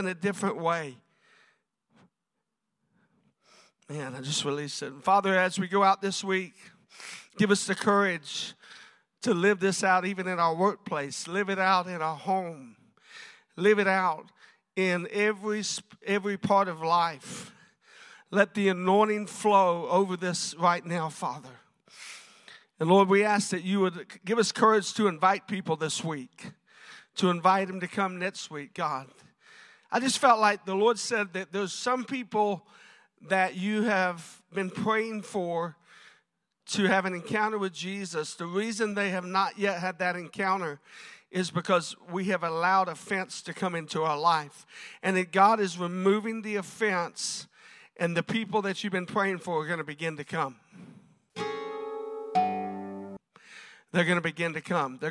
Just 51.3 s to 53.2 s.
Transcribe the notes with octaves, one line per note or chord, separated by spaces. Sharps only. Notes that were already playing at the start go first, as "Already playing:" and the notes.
C4 C#4 G#4 A4
G2 F#5